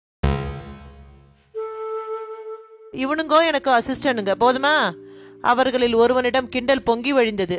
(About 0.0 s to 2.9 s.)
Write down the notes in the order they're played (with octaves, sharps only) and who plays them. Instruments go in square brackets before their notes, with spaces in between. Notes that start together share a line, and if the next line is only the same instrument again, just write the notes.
[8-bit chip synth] C#2
[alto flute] A4